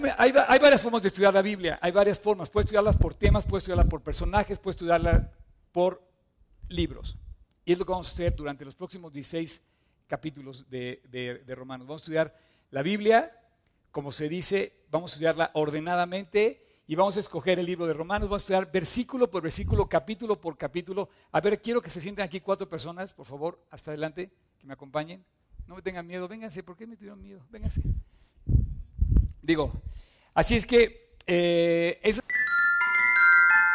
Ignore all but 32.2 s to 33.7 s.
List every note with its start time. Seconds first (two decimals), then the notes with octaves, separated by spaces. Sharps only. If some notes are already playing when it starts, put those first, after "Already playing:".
32.30 B6
32.35 A6
32.47 F6
32.58 A6
32.81 B5 C7
32.95 C7
32.99 B6
33.16 F6 G6
33.32 B6
33.50 A5 A6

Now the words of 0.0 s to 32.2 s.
hay- hay varias formas de estudiar la Biblia, hay varias formas. Puedes estudiarlas por temas, puedes estudiarla por personajes, puedes estudiarla por libros. Y es lo que vamos a hacer durante los próximos 16 capítulos de, de- de Romanos. Vamos a estudiar la Biblia, como se dice, vamos a estudiarla ordenadamente y vamos a escoger el libro de Romanos, vamos a estudiar versículo por versículo, capítulo por capítulo. A ver, quiero que se sienten aquí cuatro personas, por favor, hasta adelante, que me acompañen. No me tengan miedo, vénganse, ¿por qué me tuvieron miedo? Vénganse. Digo, así es que eh, eso